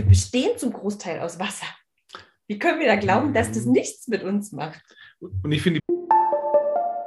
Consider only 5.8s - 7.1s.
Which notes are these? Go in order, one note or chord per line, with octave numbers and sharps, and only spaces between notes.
F4
A5
D5
D5
F5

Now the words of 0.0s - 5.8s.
wir bestehen zum Großteil aus Wasser, wie können wir da glauben, dass das mhm. nichts mit uns macht? Und ich finde